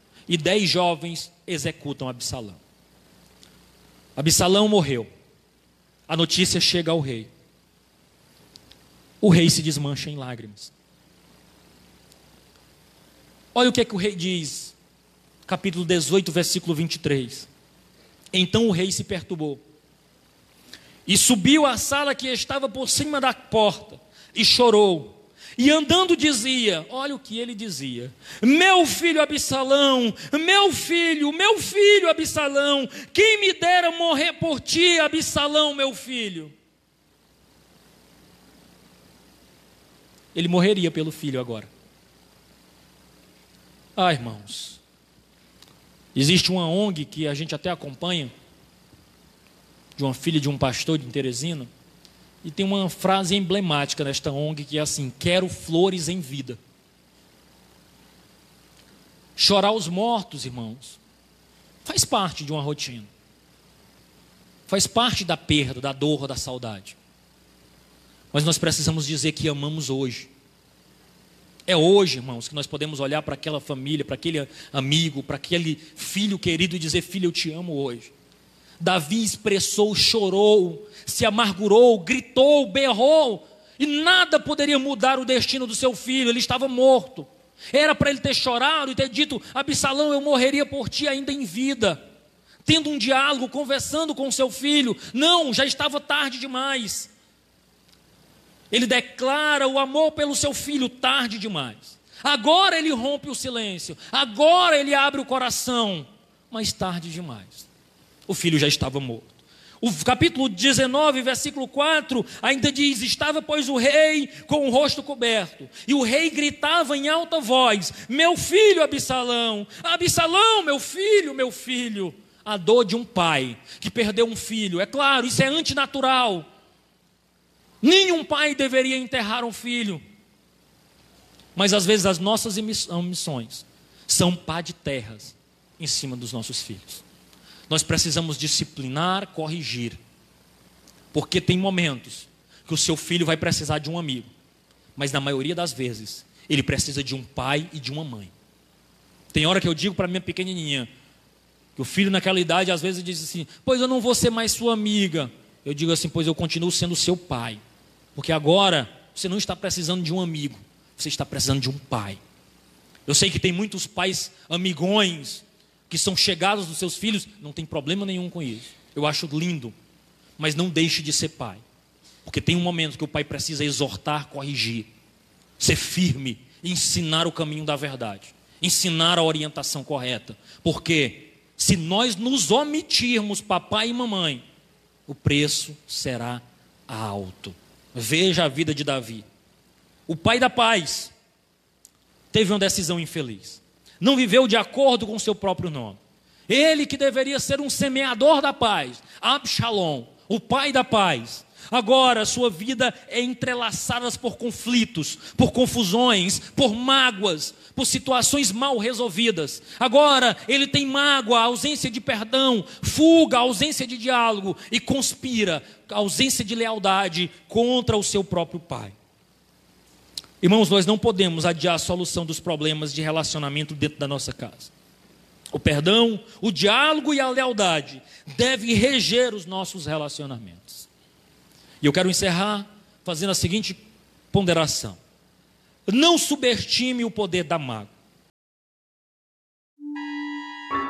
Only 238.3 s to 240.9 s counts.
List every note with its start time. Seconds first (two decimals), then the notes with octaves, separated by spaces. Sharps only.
239.79 D4
239.96 G#5 A#5 B5
240.71 C#4 C#6 E6 A6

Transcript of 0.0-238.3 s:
E dez jovens executam Absalão. Absalão morreu. A notícia chega ao rei. O rei se desmancha em lágrimas. Olha o que é que o rei diz, capítulo 18, versículo 23. Então o rei se perturbou e subiu à sala que estava por cima da porta e chorou. E andando dizia: Olha o que ele dizia: Meu filho Absalão, meu filho, meu filho Absalão, quem me dera morrer por ti, Absalão, meu filho. Ele morreria pelo filho agora. Ah, irmãos, existe uma ONG que a gente até acompanha, de uma filha de um pastor de Teresina, e tem uma frase emblemática nesta ONG que é assim: Quero flores em vida. Chorar os mortos, irmãos, faz parte de uma rotina, faz parte da perda, da dor, da saudade. Mas nós precisamos dizer que amamos hoje. É hoje, irmãos, que nós podemos olhar para aquela família, para aquele amigo, para aquele filho querido e dizer: Filho, eu te amo hoje. Davi expressou, chorou, se amargurou, gritou, berrou, e nada poderia mudar o destino do seu filho, ele estava morto. Era para ele ter chorado e ter dito: Absalão, eu morreria por ti ainda em vida. Tendo um diálogo, conversando com seu filho. Não, já estava tarde demais. Ele declara o amor pelo seu filho tarde demais. Agora ele rompe o silêncio. Agora ele abre o coração. Mas tarde demais. O filho já estava morto. O capítulo 19, versículo 4, ainda diz: Estava, pois, o rei com o rosto coberto, e o rei gritava em alta voz: Meu filho Absalão, Absalão, meu filho, meu filho. A dor de um pai que perdeu um filho, é claro, isso é antinatural. Nenhum pai deveria enterrar um filho. Mas às vezes as nossas missões são pá de terras em cima dos nossos filhos. Nós precisamos disciplinar, corrigir. Porque tem momentos que o seu filho vai precisar de um amigo, mas na maioria das vezes ele precisa de um pai e de uma mãe. Tem hora que eu digo para minha pequenininha, que o filho naquela idade às vezes diz assim: "Pois eu não vou ser mais sua amiga". Eu digo assim: "Pois eu continuo sendo seu pai". Porque agora você não está precisando de um amigo, você está precisando de um pai. Eu sei que tem muitos pais amigões que são chegados dos seus filhos, não tem problema nenhum com isso. Eu acho lindo, mas não deixe de ser pai. Porque tem um momento que o pai precisa exortar, corrigir, ser firme, ensinar o caminho da verdade, ensinar a orientação correta. Porque se nós nos omitirmos, papai e mamãe, o preço será alto. Veja a vida de Davi. O pai da paz teve uma decisão infeliz. Não viveu de acordo com o seu próprio nome. Ele que deveria ser um semeador da paz, Absalom, o pai da paz, Agora sua vida é entrelaçada por conflitos, por confusões, por mágoas, por situações mal resolvidas. Agora ele tem mágoa, ausência de perdão, fuga, ausência de diálogo e conspira, ausência de lealdade contra o seu próprio pai. Irmãos, nós não podemos adiar a solução dos problemas de relacionamento dentro da nossa casa. O perdão, o diálogo e a lealdade devem reger os nossos relacionamentos. E eu quero encerrar fazendo a seguinte ponderação: não subestime o poder da mágoa.